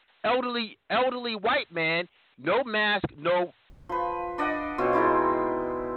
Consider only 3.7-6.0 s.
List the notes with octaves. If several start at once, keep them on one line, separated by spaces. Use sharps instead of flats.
F3 B4
D4 D5 D#5 F#5
B2 C4 F4 C#5
G#3 D#4 E4 D5